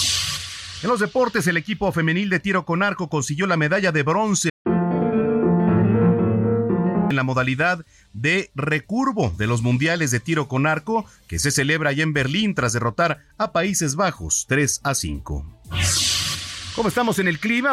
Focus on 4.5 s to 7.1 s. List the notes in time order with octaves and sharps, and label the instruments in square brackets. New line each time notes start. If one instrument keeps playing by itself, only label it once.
[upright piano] F3 [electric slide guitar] A3
[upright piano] D3 [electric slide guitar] B3
[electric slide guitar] A#3
[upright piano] D3 [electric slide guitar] A3
[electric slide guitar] A#3
[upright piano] F3
[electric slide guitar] A3
[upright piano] A2 [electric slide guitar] G#3
[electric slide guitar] F#3
G3
[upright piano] A#3
[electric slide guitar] F3
[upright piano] A2 [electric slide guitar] F#3
[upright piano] A#3
[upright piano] F3 [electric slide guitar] G3
[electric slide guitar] F#3
[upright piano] G#3